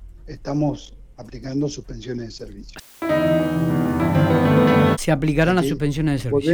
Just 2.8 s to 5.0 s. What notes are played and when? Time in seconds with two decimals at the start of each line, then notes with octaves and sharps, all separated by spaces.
3.02 E4
3.09 E2 D#4
3.24 E2
3.40 E3
3.54 C3
3.70 E2
3.85 E2
4.00 G2 E4
4.14 D#3 C4
4.30 G2 B3
4.45 D#3 A3
4.57 B3
4.60 G2
4.67 A3
4.75 D#3 B3